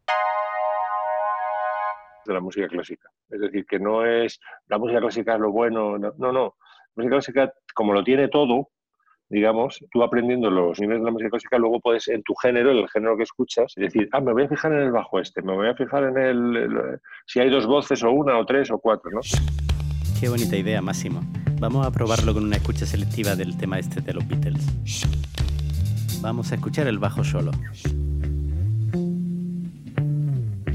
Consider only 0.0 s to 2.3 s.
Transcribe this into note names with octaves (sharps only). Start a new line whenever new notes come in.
D#5 F#5 G#5 A#5 C6